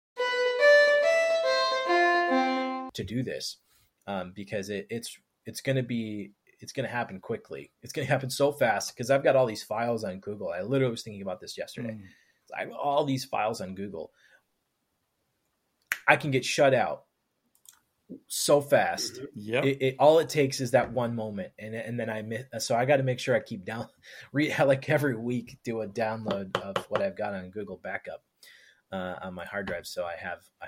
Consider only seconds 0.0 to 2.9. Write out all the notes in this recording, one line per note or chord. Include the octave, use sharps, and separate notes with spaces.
B4
D5
E5
C5
F4
C4